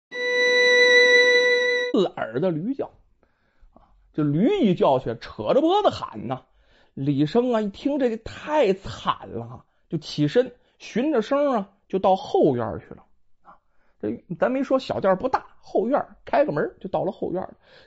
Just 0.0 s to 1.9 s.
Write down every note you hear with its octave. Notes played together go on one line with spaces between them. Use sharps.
B4 B6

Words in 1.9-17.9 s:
耳的驴叫啊！这驴一叫去，扯着脖子喊呐。李生啊，一听这个太惨了，就起身循着声啊，就到后院去了。这咱没说小店不大，后院开个门就到了后院，